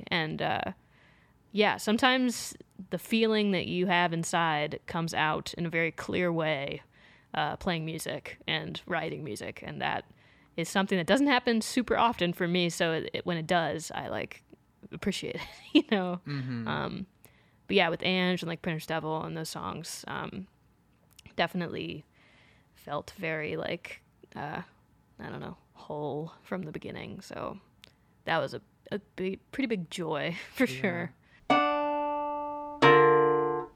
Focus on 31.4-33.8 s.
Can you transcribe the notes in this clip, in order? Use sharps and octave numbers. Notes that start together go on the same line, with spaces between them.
D4 F#5
D3 F4 A#4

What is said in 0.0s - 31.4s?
And uh, yeah, sometimes the feeling that you have inside comes out in a very clear way, uh, playing music and writing music, and that is something that doesn't happen super often for me. So it, it- when it does, I like appreciate it, you know. Um, but yeah, with Anj and like Printer's Devil and those songs, um, definitely felt very like uh, I don't know whole from the beginning. So that was a, a big, pretty big joy for sure.